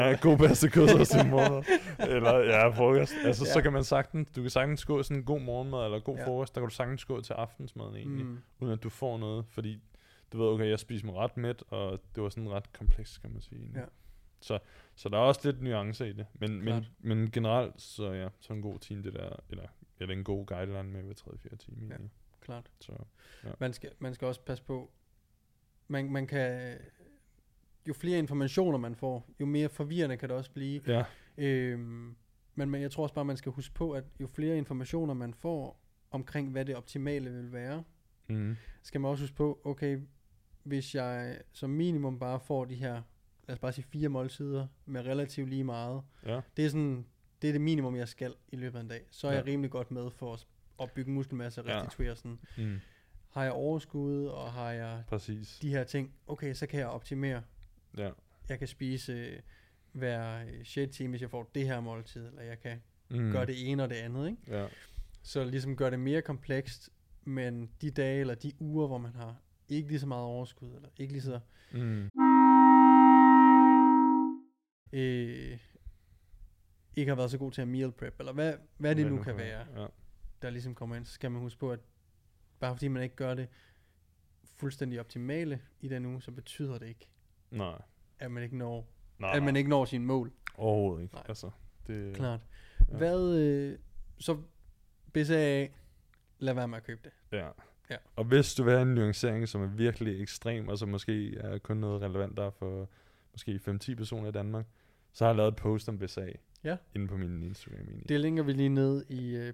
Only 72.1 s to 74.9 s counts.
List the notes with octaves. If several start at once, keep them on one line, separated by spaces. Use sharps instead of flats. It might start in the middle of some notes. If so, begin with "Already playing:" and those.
C4 D#4